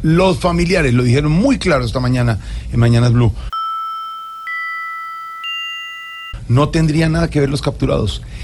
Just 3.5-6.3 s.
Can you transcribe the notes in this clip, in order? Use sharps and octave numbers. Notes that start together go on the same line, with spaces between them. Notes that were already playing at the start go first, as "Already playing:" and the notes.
E6
B6
F7